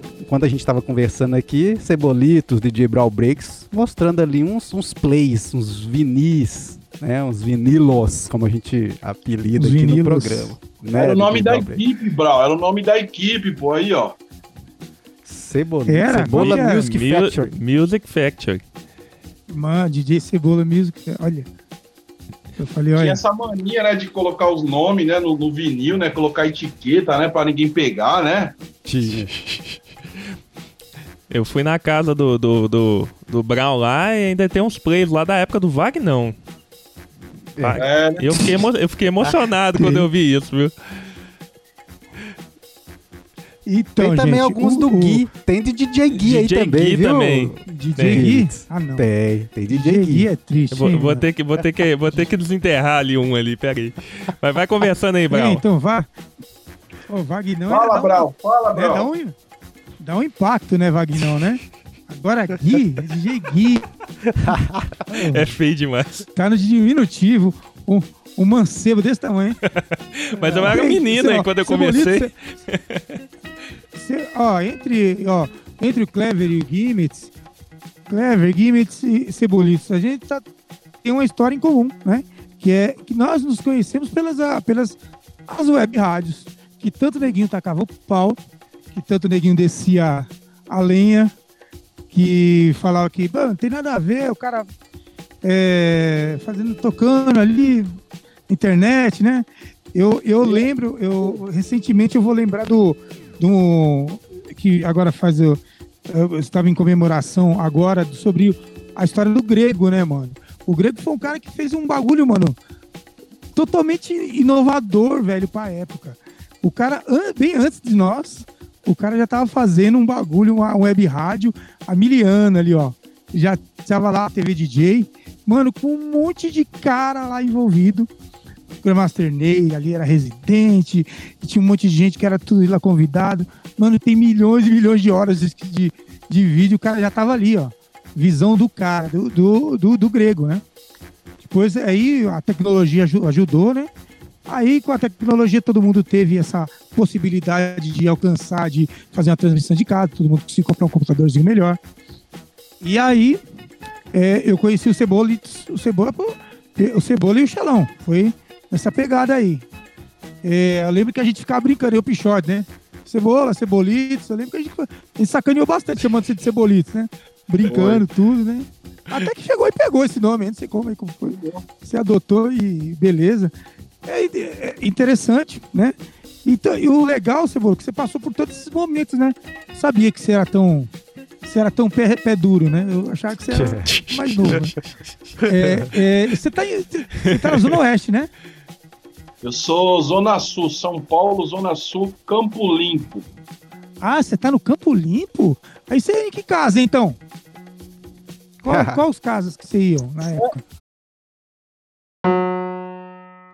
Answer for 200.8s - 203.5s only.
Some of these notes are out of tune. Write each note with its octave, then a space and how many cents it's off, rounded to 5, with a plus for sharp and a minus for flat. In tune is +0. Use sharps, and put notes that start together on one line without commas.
F#3 -25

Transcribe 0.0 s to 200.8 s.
quando a gente estava conversando aqui, Cebolitos, DJ Brawl Breaks, mostrando ali uns, uns plays, uns vinis, né, uns vinilos, como a gente apelida Os aqui no vinilos. programa. Né, Era o nome da equipe, Brau. Era o nome da equipe, pô. Aí, ó. Cebolitos, Era? Cebola Olha, Music Mu- Factory. Music Factory. Mano, DJ Cebola Music, olha. Eu falei, Tinha olha, essa mania, né, de colocar os nomes, né, no, no vinil, né, colocar etiqueta, né, pra ninguém pegar, né? Tinha. Eu fui na casa do, do, do, do Brown lá e ainda tem uns plays lá da época do Vagnão. É, né? Eu fiquei, emo- eu fiquei emocionado quando eu vi isso, viu? então, Tem também gente, alguns o- do o Gui. Tem de DJ Gui aí DJ também, Gui viu? também. DJ Tem. Gui? Ah, não. Tem, tem DJ DJ Gui é triste. Eu vou, hein, vou ter que, vou, ter que, vou ter que desenterrar ali um ali, peraí. Mas vai conversando aí, É, Brown. então vá. Ô, Vagnão Fala, dá um- Brau, fala, né, dá, Brau. um, dá um impacto, né, Vagnão, né? Agora Gui, DJ Gui, É feio demais. tá no diminutivo, um, um mancebo desse tamanho. Mas eu era aí ó, quando eu bonito, comecei. ó, entre, ó, entre o Clever e o Gimmits, Clever, Gimmits e Cebolitos, a gente tá, tem uma história em comum, né? Que é que nós nos conhecemos pelas, ah, pelas as web rádios, que tanto neguinho tacava o pau, que tanto neguinho descia a lenha, que falava que "Pô, não tem nada a ver, o cara é, fazendo, tocando ali, internet, né? Eu, eu lembro, eu recentemente eu vou lembrar do, do que agora faz eu, eu estava em comemoração agora sobre a história do Grego, né, mano? O Grego foi um cara que fez um bagulho, mano, totalmente inovador, velho, pra época. O cara, bem antes de nós, o cara já tava fazendo um bagulho, uma web rádio, a Miliana ali, ó. Já tava lá, TV DJ, mano, com um monte de cara lá envolvido. Grandmaster Ney ali era residente, tinha um monte de gente que era tudo lá convidado. Mano, tem milhões e milhões de horas de, de, de vídeo, o cara já tava ali, ó. Visão do cara, do, do, do, do grego, né? Depois aí a tecnologia aju- ajudou, né? Aí com a tecnologia todo mundo teve essa possibilidade de alcançar, de fazer uma transmissão de casa, todo mundo conseguiu comprar um computadorzinho melhor. E aí é, eu conheci o Cebola, o Cebola, o Cebola e o Xelão. Foi nessa pegada aí. É, eu lembro que a gente ficava brincando, eu Pichote, né? Cebola, Cebolitos, eu lembro que a gente, a gente sacaneou bastante chamando você de Cebolitos, né? Brincando, tudo, né? Até que chegou e pegou esse nome, não sei como, aí como foi. Você adotou e beleza. É, é interessante, né? Então, e o legal, Cebola, que você passou por todos esses momentos, né? Sabia que você era tão. Você era tão pé, pé duro, né? Eu achava que você era mais novo. né? É, é, você, tá, você tá na Zona Oeste, né? Eu sou Zona Sul, São Paulo, Zona Sul, Campo Limpo. Ah, você tá no Campo Limpo? Aí você é em que casa, então? Qual, qual os casas que você iam na época?